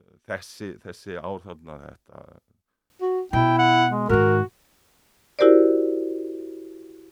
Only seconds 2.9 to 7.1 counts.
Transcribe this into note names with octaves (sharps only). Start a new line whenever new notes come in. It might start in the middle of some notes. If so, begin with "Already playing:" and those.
F#4
B2 E4 G5
F#5
G#3
G#2 D#3 F#4 A#4
E4 F#4 G4 A#4 C5 D5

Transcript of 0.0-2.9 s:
þessi, þessi ár þarna þetta